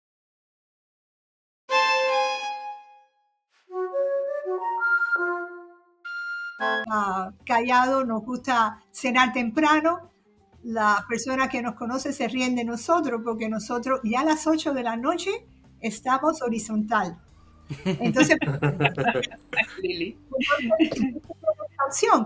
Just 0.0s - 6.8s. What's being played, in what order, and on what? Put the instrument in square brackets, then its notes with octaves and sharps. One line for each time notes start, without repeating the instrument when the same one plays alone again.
[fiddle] C5 A5
G#5
[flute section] F#4
C#5
D5
F#4
A#5
F6
F4
[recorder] F6
[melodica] A3 C4 [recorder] G#6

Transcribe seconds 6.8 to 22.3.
uh, callado, nos gusta cenar temprano, la persona que nos conoce se ríen de nosotros porque nosotros ya a las 8 de la noche estamos horizontal. Entonces, opción